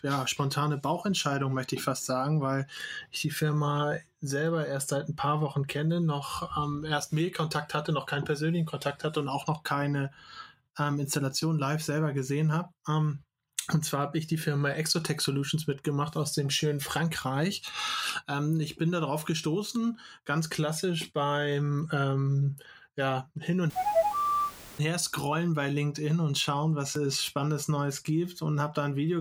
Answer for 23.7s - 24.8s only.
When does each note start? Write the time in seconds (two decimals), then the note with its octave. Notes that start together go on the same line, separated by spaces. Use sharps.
23.76 F#5
23.85 G#5
23.94 E5
24.03 G#5
24.12 D6